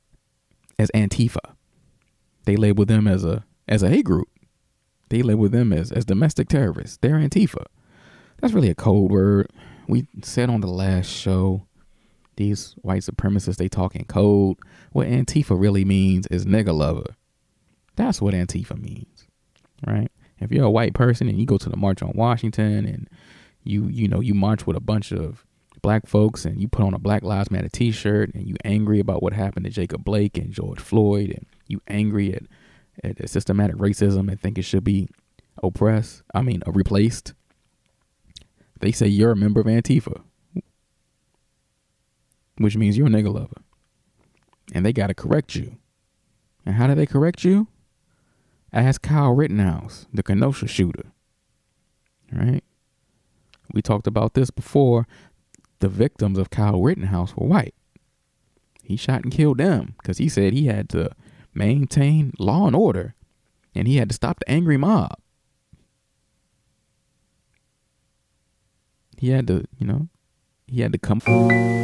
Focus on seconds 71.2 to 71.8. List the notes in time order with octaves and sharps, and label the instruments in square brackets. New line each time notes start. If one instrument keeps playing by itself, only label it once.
[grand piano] A#2 F#3 A#3 D7
B6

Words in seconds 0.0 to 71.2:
as Antifa. They label them as a as a hate group. They label them as as domestic terrorists. They're Antifa. That's really a code word. We said on the last show, these white supremacists they talk in code. What Antifa really means is nigga lover. That's what Antifa means, right? If you're a white person and you go to the March on Washington and you you know you march with a bunch of black folks and you put on a Black Lives Matter T-shirt and you angry about what happened to Jacob Blake and George Floyd and you angry at, at systematic racism and think it should be oppressed. I mean, uh, replaced. They say you're a member of Antifa, which means you're a nigga lover, and they got to correct you. And how do they correct you? Ask Kyle Rittenhouse, the Kenosha shooter. Right? We talked about this before. The victims of Kyle Rittenhouse were white. He shot and killed them because he said he had to maintain law and order and he had to stop the angry mob. He had to, you know, he had to come